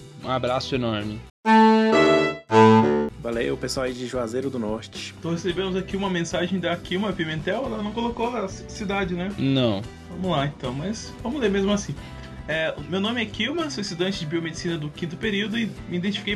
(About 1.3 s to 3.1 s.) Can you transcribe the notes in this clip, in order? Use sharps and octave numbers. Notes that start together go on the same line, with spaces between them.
A3
D#2 D3 E5
A2
D2